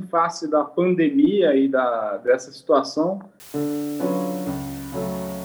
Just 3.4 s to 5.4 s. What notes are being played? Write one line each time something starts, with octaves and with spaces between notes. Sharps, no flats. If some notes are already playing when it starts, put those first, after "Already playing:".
D3
F#3 C#4 F4 B4
C#2
C#3 F#3 A3